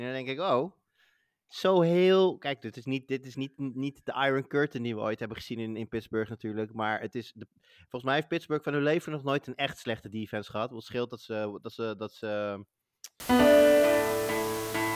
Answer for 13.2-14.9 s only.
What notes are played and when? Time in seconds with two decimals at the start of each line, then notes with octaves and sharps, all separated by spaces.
13.29 B3
13.39 A3 D4
13.84 A2
14.29 A2
14.74 A2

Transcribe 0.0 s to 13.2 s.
En dan denk ik, oh, zo heel... Kijk, dit is niet, dit is niet, niet de Iron Curtain die we ooit hebben gezien in, in Pittsburgh natuurlijk. Maar het is, de, volgens mij heeft Pittsburgh van hun leven nog nooit een echt slechte defense gehad. Wat scheelt dat ze, dat ze, dat ze